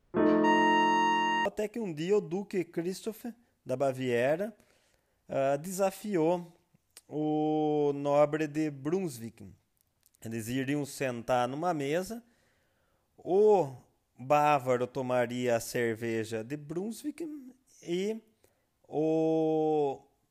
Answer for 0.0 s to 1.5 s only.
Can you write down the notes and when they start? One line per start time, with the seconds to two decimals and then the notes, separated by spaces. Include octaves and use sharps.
0.14 F3 A3 D#4
0.44 A#5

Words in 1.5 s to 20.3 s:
até que um dia o Duque Christoph da Baviera uh, desafiou o nobre de Brunswick. Eles iriam sentar numa mesa, o bávaro tomaria a cerveja de Brunswick e o